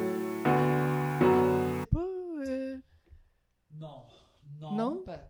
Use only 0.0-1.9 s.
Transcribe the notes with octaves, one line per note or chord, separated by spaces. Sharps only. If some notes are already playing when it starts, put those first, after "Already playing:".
Already playing: A2 F#3 A3
D2 D3 B3 F#4
F#2 D3 F#3 B3 F#4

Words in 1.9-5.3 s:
pas. euh, Non, non, Non? pa-